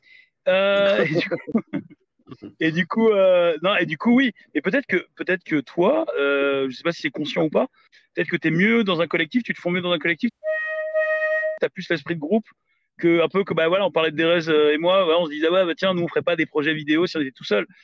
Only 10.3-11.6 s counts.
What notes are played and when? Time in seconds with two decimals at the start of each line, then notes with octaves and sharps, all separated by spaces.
10.43 D#5
10.93 D#5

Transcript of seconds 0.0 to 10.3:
Euh, et du coup, et du coup, euh, non, et du coup, oui. Et peut-être que, peut-être que toi, euh, je sais pas si c'est conscient ou pas, peut-être que tu es mieux dans un collectif, tu te fonds mieux dans un collectif,